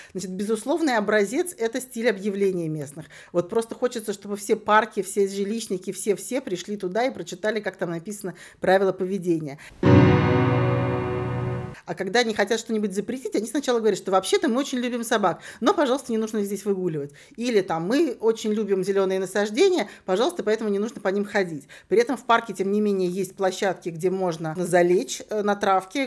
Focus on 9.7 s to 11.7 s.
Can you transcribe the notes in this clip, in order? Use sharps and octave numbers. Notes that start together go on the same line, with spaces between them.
F2 G#2 B2 D3 F#3